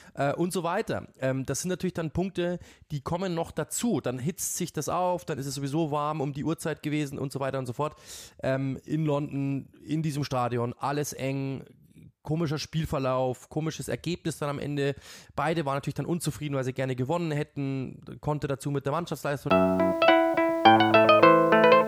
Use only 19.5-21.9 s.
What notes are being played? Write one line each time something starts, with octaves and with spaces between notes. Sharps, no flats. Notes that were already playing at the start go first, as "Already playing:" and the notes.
F#2 E5
E4
E5
E4 F#5
E4
A2 G5
F#5
A3 E5
D#5
E3 C5
A3
B4
C5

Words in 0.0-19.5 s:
äh, und so weiter. Ähm, das sind natürlich dann Punkte, die kommen kommen noch dazu. Dann hitzt sich das auf, dann ist es sowieso warm um die Uhrzeit gewesen und so weiter und so fort. Ähm, in London, in diesem Stadion, alles eng, komischer Spielverlauf, komisches Ergebnis dann am Ende. Beide waren natürlich dann unzufrieden, weil sie gerne gewonnen hätten, konnte dazu mit der Mannschaftsleistung